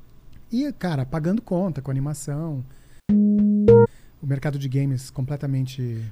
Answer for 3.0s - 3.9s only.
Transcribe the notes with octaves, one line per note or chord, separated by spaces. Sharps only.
G#3
G#3
A#2 A#4